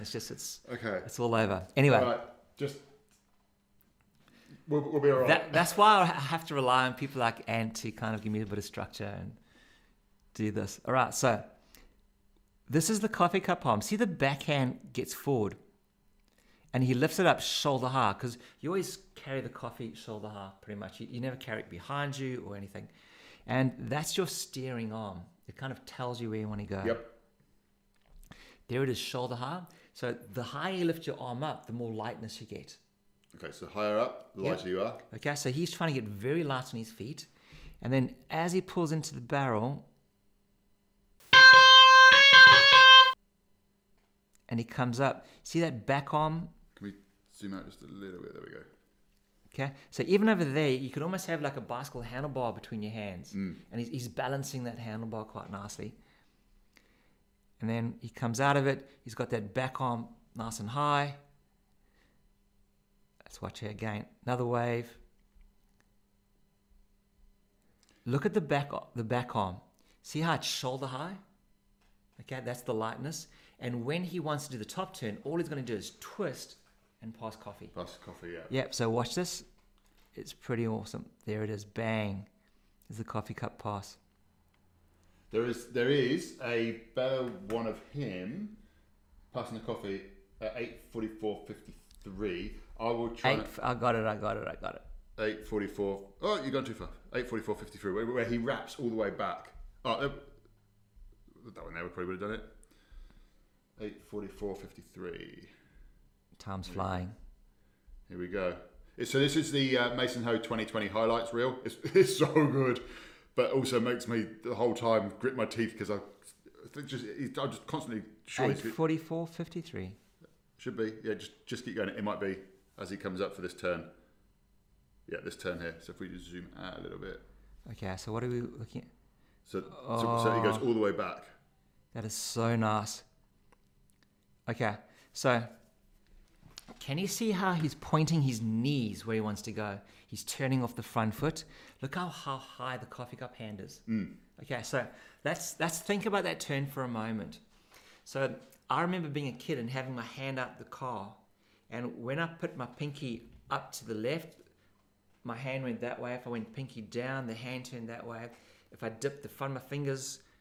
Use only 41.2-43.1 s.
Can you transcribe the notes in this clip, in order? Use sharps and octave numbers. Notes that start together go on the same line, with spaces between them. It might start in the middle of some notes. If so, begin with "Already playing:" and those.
C5
C5
C#5
C5
C5
C#5
C5